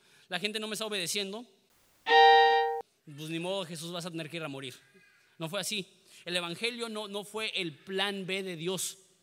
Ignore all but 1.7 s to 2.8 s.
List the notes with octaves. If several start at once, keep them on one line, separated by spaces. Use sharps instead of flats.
A#4 G5